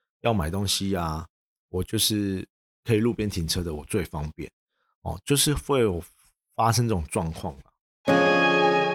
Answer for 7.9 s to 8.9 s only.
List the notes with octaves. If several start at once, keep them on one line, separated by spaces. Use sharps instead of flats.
D3 F3 C#4 G#4 C#5 D#5 G#5